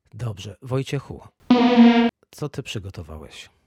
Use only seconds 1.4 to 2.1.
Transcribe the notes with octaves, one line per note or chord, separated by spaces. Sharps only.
B3
A#3
B3
A#3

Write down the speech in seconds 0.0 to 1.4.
Dobrze, Wojciechu,